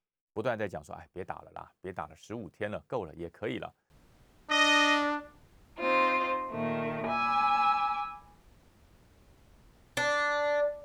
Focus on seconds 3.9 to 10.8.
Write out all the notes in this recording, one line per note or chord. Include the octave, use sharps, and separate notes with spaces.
D4 D#5
C4 D#4 F4 C5
A#2 D#3 A3
G#5 B5 D6 E6
D4